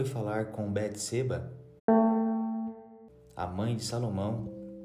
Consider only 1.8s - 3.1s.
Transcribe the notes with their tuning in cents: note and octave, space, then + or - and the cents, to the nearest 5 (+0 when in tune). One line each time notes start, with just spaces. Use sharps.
A3 +30 G5 +0